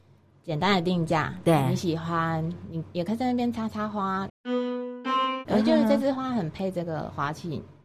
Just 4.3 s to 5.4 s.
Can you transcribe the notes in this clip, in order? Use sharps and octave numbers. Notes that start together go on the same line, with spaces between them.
B3
C4